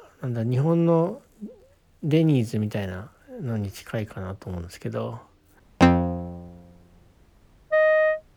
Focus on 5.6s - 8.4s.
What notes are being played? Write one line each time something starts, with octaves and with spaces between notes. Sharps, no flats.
F2 C4
D#5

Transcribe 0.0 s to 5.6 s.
なんだ日本のデニーズみたいなのに近いかなと思うんですけど